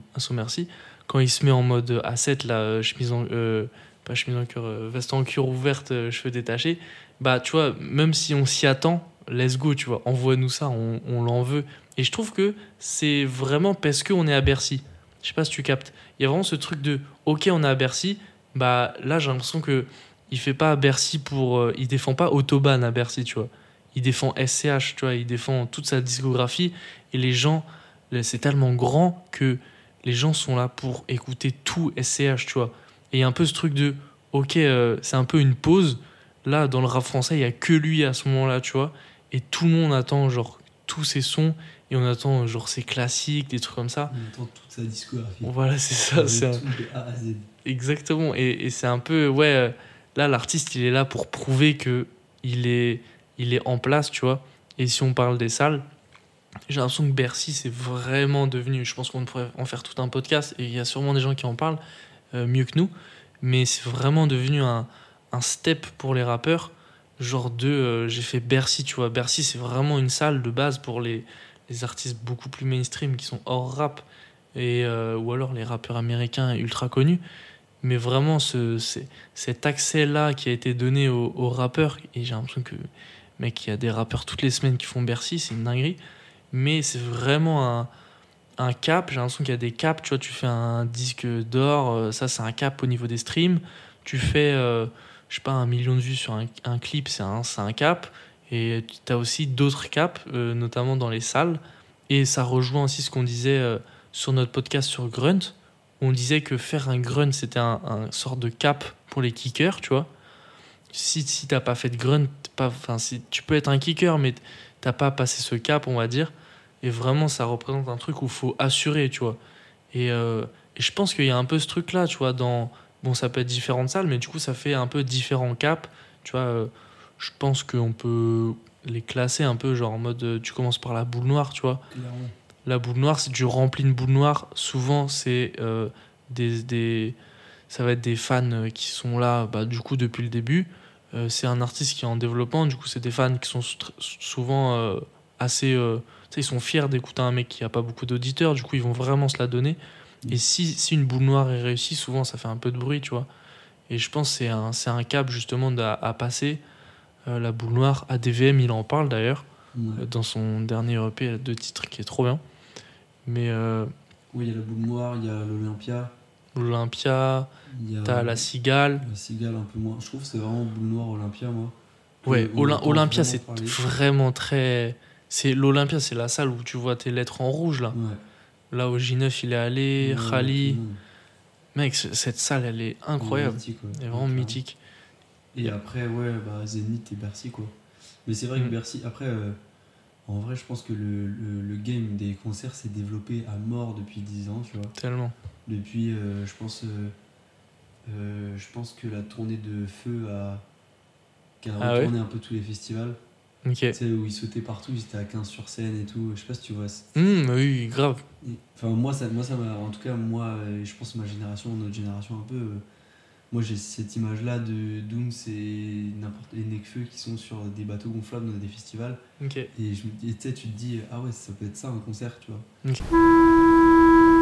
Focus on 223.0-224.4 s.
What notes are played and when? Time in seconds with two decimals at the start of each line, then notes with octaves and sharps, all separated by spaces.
223.12 E4